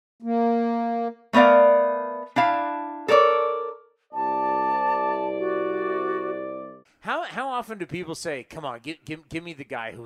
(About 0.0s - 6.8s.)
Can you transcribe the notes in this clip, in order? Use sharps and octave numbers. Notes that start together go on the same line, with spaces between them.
A#3
A3 B3 A#4 D5 F5
D4 E4 F5 A5
A4 A#4 C#5 D5
C2 D5 A5
F#4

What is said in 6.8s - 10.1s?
how how often do people say, "Come on, give give, give me the guy who